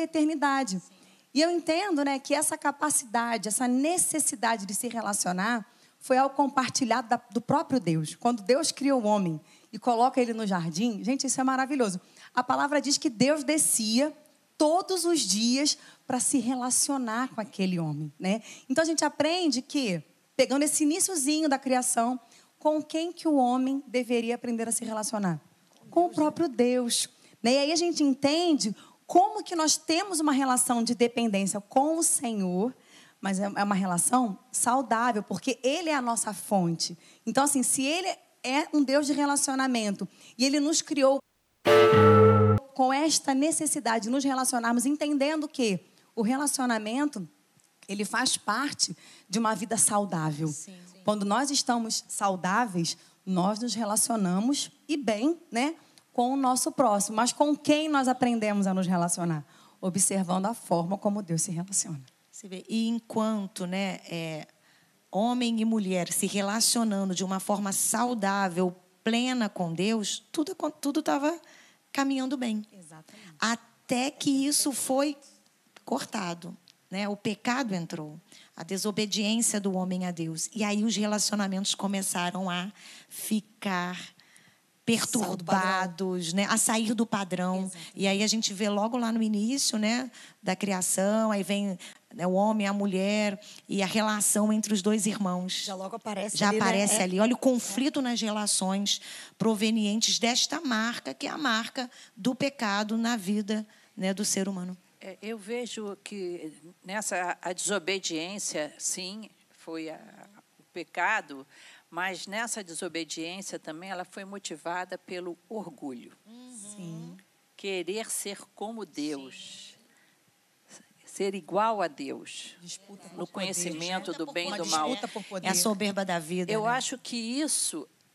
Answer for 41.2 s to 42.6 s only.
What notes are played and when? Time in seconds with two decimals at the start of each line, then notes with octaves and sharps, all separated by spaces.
41.67 F4 A4 D5
41.92 C#2 G#2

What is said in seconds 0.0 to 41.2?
a eternidade. E eu entendo né, que essa capacidade, essa necessidade de se relacionar foi algo compartilhado da, do próprio Deus. Quando Deus cria o homem e coloca ele no jardim, gente, isso é maravilhoso. A palavra diz que Deus descia todos os dias para se relacionar com aquele homem. Né? Então a gente aprende que, pegando esse iníciozinho da criação, com quem que o homem deveria aprender a se relacionar? Com o próprio Deus. Né? E aí a gente entende como que nós temos uma relação de dependência com o Senhor, mas é, é uma relação saudável, porque Ele é a nossa fonte. Então, assim, se Ele é um Deus de relacionamento e Ele nos criou